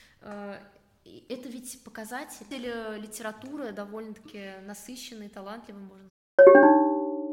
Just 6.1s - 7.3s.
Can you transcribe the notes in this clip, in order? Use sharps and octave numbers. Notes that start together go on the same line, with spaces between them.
C#5
G4
D4
D#4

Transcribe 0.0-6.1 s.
э, это ведь показатель литературы довольно-таки насыщенный, талантливый, можно